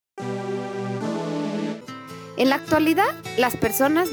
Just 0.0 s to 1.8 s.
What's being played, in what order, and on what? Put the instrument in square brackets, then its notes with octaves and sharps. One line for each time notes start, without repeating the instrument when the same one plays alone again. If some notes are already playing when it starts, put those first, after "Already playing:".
[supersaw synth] B2 G3 G4
E3 G#3 A3 D4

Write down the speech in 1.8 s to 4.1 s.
En la actualidad, las personas